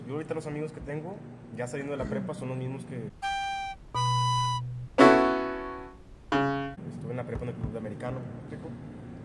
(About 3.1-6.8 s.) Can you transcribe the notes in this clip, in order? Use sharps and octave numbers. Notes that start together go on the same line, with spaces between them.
G5
B2 B5
B3 C#4 E4 F#4 A4
C#3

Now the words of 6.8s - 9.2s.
estuve en la prepa en el club de americano. ¿me explico?